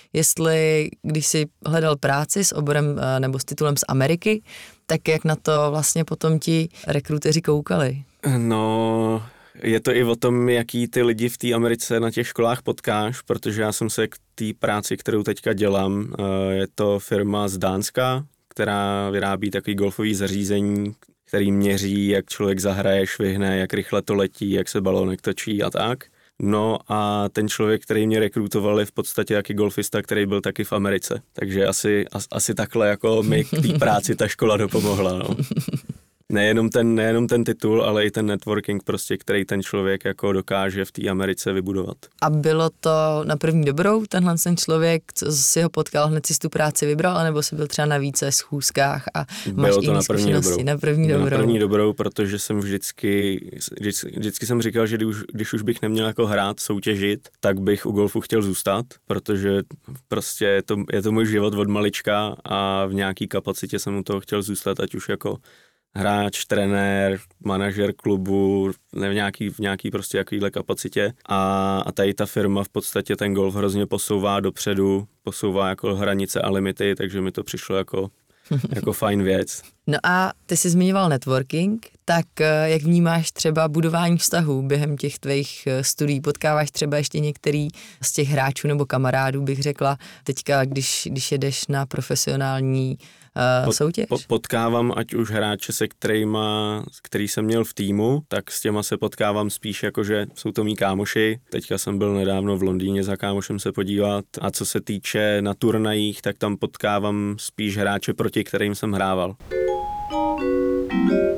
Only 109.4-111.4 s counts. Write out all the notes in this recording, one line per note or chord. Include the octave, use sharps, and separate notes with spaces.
F#4 A4 C5
G#5
D#4 D5 G#5 A#5
C#4 F#4 B4
F#3 G3 A#3 C4 E4
F4 G4 C#5 D#5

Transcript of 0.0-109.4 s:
Jestli, když jsi hledal práci s oborem uh, nebo s titulem z Ameriky, tak jak na to vlastně potom ti rekruteři koukali? No, je to i o tom, jaký ty lidi v té Americe na těch školách potkáš, protože já jsem se k té práci, kterou teďka dělám, je to firma z Dánska, která vyrábí takový golfový zařízení, který měří, jak člověk zahraje, švihne, jak rychle to letí, jak se balónek točí a tak. No a ten člověk, který mě rekrutoval, je v podstatě jaký golfista, který byl taky v Americe. Takže asi, asi takhle jako mi k té práci ta škola dopomohla. No. nejenom ten, nejenom ten titul, ale i ten networking prostě, který ten člověk jako dokáže v té Americe vybudovat. A bylo to na první dobrou, tenhle ten člověk, co si ho potkal, hned si tu práci vybral, anebo si byl třeba na více schůzkách a máš bylo to na první dobrou. Na první dobrou. Na první dobrou, protože jsem vždycky, vždycky, vždycky jsem říkal, že když, když už bych neměl jako hrát, soutěžit, tak bych u golfu chtěl zůstat, protože prostě je to, je to můj život od malička a v nějaký kapacitě jsem u toho chtěl zůstat, ať už jako hráč, trenér, manažer klubu, ne v nějaký, v nějaký prostě jakýhle kapacitě a, a tady ta firma v podstatě ten golf hrozně posouvá dopředu, posouvá jako hranice a limity, takže mi to přišlo jako, jako fajn věc. No a ty jsi zmiňoval networking, tak eh, jak vnímáš třeba budování vztahů během těch tvých eh, studií? Potkáváš třeba ještě některý z těch hráčů nebo kamarádů, bych řekla, teďka, když, když jedeš na profesionální uh, Pot, soutěž? Po, potkávám ať už hráče, se kterýma, který jsem měl v týmu, tak s těma se potkávám spíš jako, že jsou to mý kámoši. Teďka jsem byl nedávno v Londýně za kámošem se podívat. A co se týče na turnajích, tak tam potkávám spíš hráče, proti kterým jsem hrával.